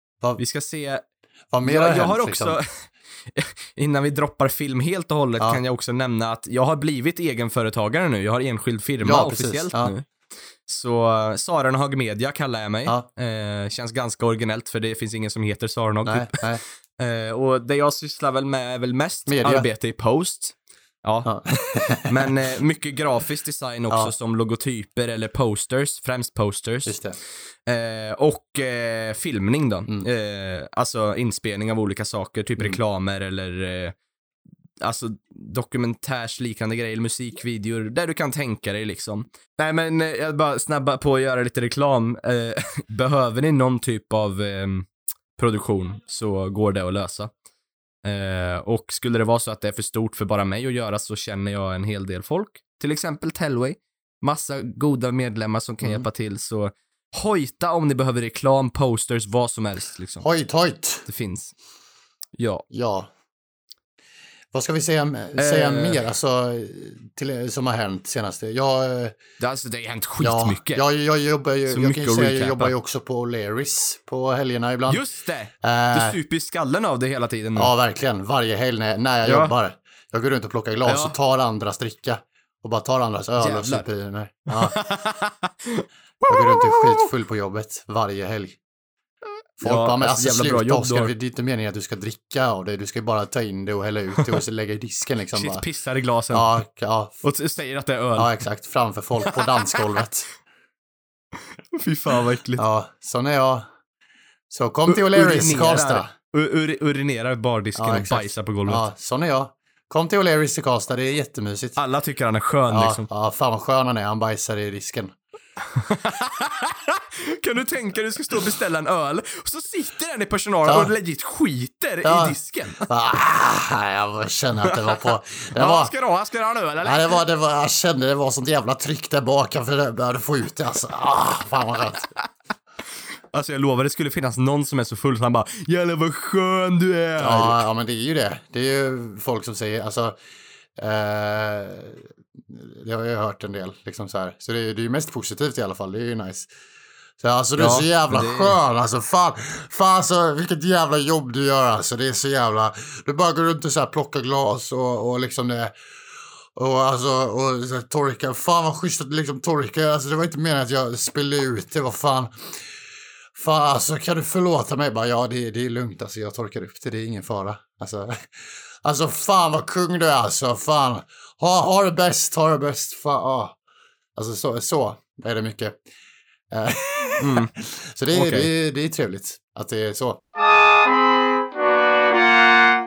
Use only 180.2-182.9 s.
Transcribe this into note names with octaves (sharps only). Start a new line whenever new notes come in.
G#3 G#4 F5 A5 D6 D#6
C4 G#4 B5
A#3 B3 D4 F#4
A#3 F4 F#5